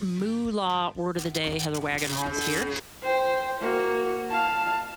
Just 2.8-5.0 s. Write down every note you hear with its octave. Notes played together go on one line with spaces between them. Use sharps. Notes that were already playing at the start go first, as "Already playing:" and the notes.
C5 G5
A#3 F#4
F5 A5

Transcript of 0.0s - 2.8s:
moolah word of the day. Heather Wagenhals here,